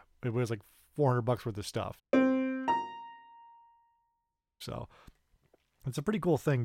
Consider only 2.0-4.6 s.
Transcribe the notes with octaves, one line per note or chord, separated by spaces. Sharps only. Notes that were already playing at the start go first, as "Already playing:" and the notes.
C4
A#5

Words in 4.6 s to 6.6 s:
So it's a pretty cool thing.